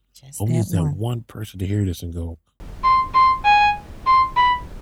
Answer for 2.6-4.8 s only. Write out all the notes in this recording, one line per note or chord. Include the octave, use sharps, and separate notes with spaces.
C6
C6
G#5
C6
B5